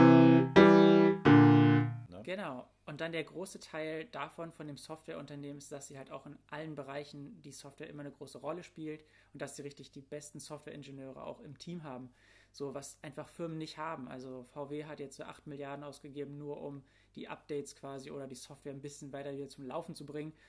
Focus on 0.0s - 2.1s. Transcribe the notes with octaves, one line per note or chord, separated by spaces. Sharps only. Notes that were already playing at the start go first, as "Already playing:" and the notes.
Already playing: C3 E3
E3 G3
A#2 D3